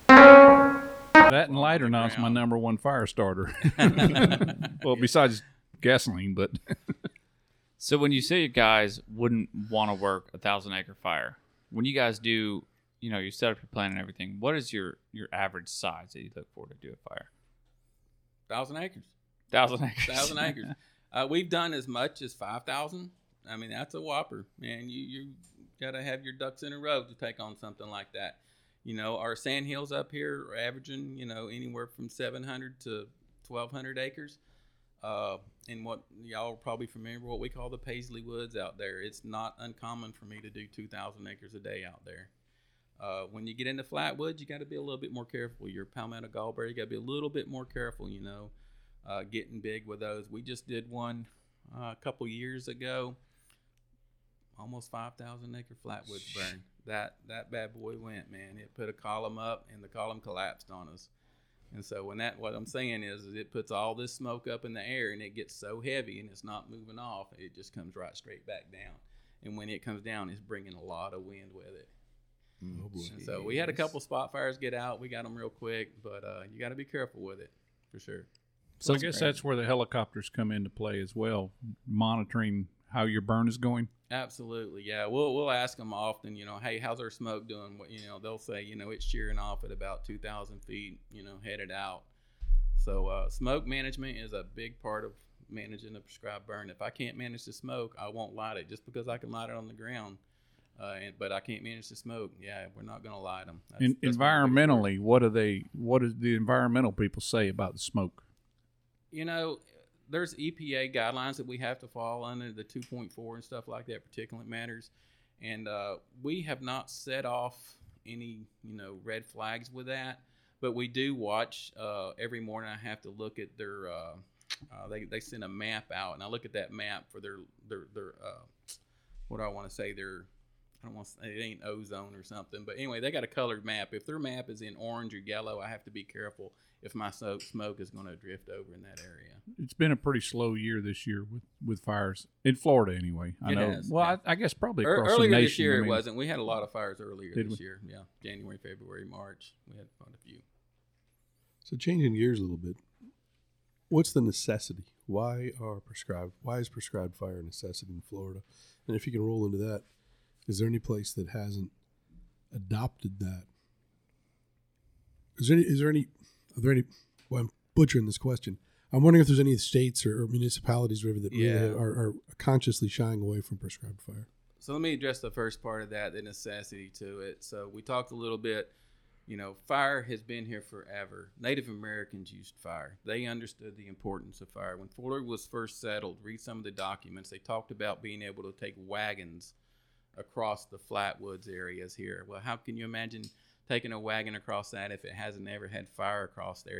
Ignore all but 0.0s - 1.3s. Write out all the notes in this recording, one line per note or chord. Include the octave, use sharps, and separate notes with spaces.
C4
C#4
D#4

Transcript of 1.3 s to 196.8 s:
that and lighter now knife's my number one fire starter. well, besides gasoline, but So when you say you guys wouldn't want to work a thousand acre fire, when you guys do, you know, you set up your plan and everything, what is your your average size that you look for to do a fire? thousand acres. Thousand acres. thousand acres. Uh, we've done as much as five thousand. I mean, that's a whopper, man. You you got to have your ducks in a row to take on something like that. You know, our sand hills up here are averaging, you know, anywhere from seven hundred to twelve hundred acres. Uh, and what y'all are probably familiar with what we call the Paisley Woods out there. It's not uncommon for me to do two thousand acres a day out there. Uh, when you get into flatwoods, you got to be a little bit more careful. Your palmetto gallberry, you got to be a little bit more careful. You know, uh, getting big with those. We just did one uh, a couple years ago. Almost five thousand acre flatwoods burn. That that bad boy went, man. It put a column up, and the column collapsed on us. And so when that, what I'm saying is, is it puts all this smoke up in the air and it gets so heavy and it's not moving off, it just comes right straight back down. And when it comes down, it's bringing a lot of wind with it. Oh boy. So we had a couple spot fires get out. We got them real quick, but uh, you got to be careful with it for sure. So I guess that's where the helicopters come into play as well, monitoring how your burn is going. Absolutely, yeah. We'll we'll ask them often. You know, hey, how's our smoke doing? What you know, they'll say, you know, it's shearing off at about two thousand feet. You know, headed out. So uh, smoke management is a big part of managing a prescribed burn. If I can't manage the smoke, I won't light it. Just because I can light it on the ground, uh, and, but I can't manage the smoke, yeah, we're not going to light them. That's, In, that's my biggest worry. environmentally, what do they? What does the environmental people say about the smoke? you know, there's EPA guidelines that we have to follow under the 2.4 and stuff like that, particulate matters, and uh, we have not set off any you know red flags with that, but we do watch uh, every morning. I have to look at their uh, uh, they they send a map out, and I look at that map for their their their uh, what do I want to say their I don't want to say it ain't ozone or something, but anyway, they got a colored map. If their map is in orange or yellow, I have to be careful if my smoke smoke is going to drift over in that area. It's been a pretty slow year this year with, with fires in Florida, anyway. I It know. has, well, yeah. I, I guess probably across earlier the nation. this year I it wasn't. We had a lot of fires earlier this we? year. Yeah, January, February, March. We had quite a few. So changing gears a little bit, what's the necessity? Why are prescribed? Why is prescribed fire a necessity in Florida? And if you can roll into that, is there any place that hasn't adopted that? Is there any? Is there any? Are there any? Well, I'm butchering this question. I'm wondering if there's any states or, or municipalities, whatever, that Yeah. really are, are consciously shying away from prescribed fire. So let me address the first part of that, the necessity to it. So we talked a little bit, you know, fire has been here forever. Native Americans used fire. They understood the importance of fire. When Florida was first settled, read some of the documents, they talked about being able to take wagons across the flatwoods areas here. Well, how can you imagine taking a wagon across that if it hasn't ever had fire across there?